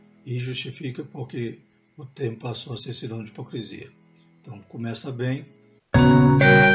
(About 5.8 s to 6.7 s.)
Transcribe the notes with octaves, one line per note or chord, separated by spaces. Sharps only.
D#1 C#3 A#3 B3 C#4 F#4 C#5 A#5
G3 F#4 A#4 C#5 G5